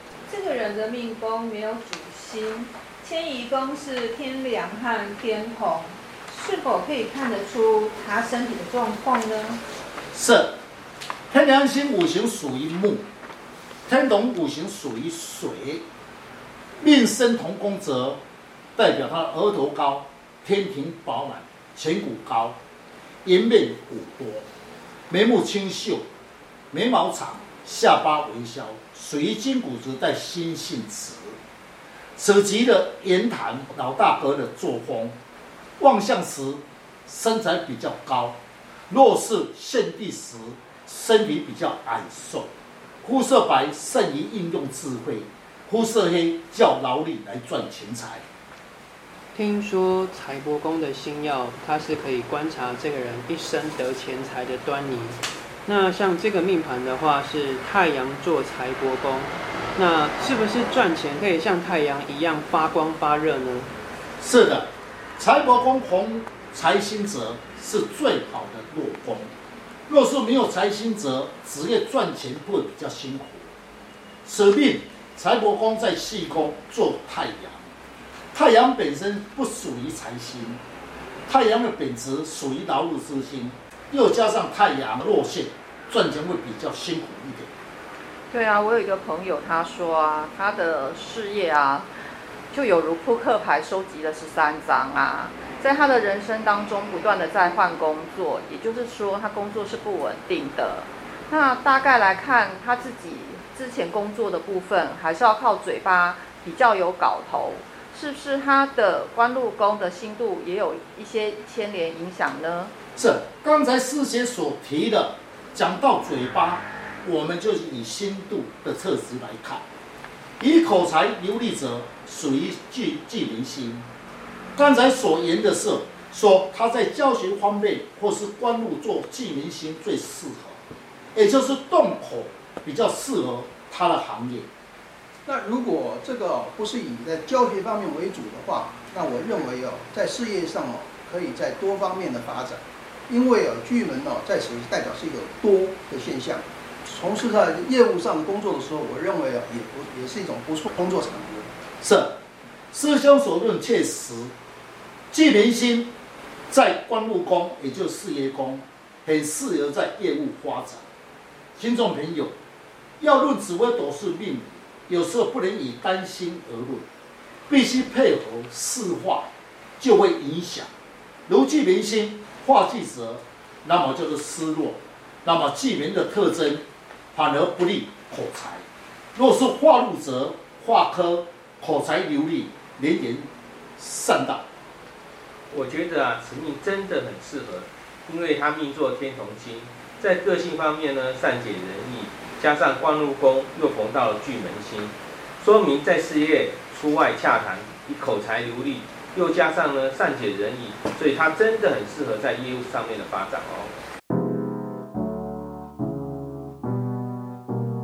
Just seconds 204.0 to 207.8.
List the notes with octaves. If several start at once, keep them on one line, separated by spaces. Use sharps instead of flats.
C3 F3 G#3 B3 D#4
D2 D3 F#3 A3
D2 C#3 E3
B2 G3 B3
B2 G3 A#3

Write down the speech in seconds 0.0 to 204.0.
这个人的命宫没有主星，迁移宫是天梁和天同，是否可以看得出他身体的状况呢？是，天梁星五行属于木，天同五行属于水。命生同宫则，代表他额头高，天庭饱满，颧骨高，颜面骨多，眉目清秀，眉毛长，下巴微削，属于筋骨质带心性直。此吉的言谈老大哥的作风，望相时身材比较高，若是现地时身体比较矮瘦，肤色白，善于应用智慧。肤色黑，较劳力来赚钱财。听说财帛宫的星耀，它是可以观察这个人一生得钱财的端倪。那像这个命盘的话，是太阳坐财帛宫，那是不是赚钱可以像太阳一样发光发热呢？是的，财帛宫红财星者是最好的落宫。若是没有财星则，职业赚钱会比较辛苦。舍命。财帛宫在细宫做太阳，太阳本身不属于财星，太阳的本质属于劳碌之星，又加上太阳落陷，赚钱会比较辛苦一点。对啊，我有一个朋友，他说啊，他的事业啊，就有如扑克牌收集了十三张啊，在他的人生当中不断的在换工作，也就是说他工作是不稳定的。那大概来看，他自己之前工作的部分，还是要靠嘴巴比较有搞头，是不是他的官禄宫的星度也有一些牵连影响呢？是，刚才师姐所提的，讲到嘴巴，我们就以星度的特质来看，以口才流利者属于巨巨门星。刚才所言的是说他在教学方面或是官路做巨门星最适合。也就是动口比较适合他的行业。那如果这个不是以在教学方面为主的话，那我认为哦，在事业上哦，可以在多方面的发展，因为哦，巨门哦，在此代表是一个多的现象。从事在业务上工作的时候，我认为啊，也不也是一种不错工作场合。是，师兄所论确实，巨门星在官禄宫，也就是事业宫，很适合在业务发展。听众朋友，要论紫微斗数命，有时候不能以单星而论，必须配合四化，就会影响。如巨门星化忌者，那么就是失落，那么巨门的特征反而不利口才。若是化禄则化科，口才流利，连言善道。我觉得啊，此命真的很适合，因为他命作天同星。在个性方面呢，善解人意，加上官禄宫又逢到了巨门星，说明在事业出外洽谈，以口才流利，又加上呢善解人意，所以他真的很适合在业务上面的发展哦。